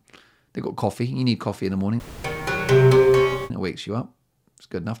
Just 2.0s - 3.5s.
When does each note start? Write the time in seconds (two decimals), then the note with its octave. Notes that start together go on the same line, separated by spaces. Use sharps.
2.24 D#3
2.47 F#3
2.69 C3
2.91 C3
3.14 C#4